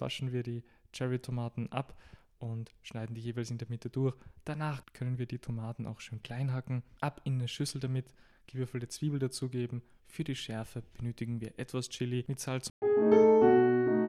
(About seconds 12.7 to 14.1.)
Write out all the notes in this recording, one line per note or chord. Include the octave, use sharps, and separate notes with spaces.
G#4
A3 D#4
A4
B2 F#4
A3 D#4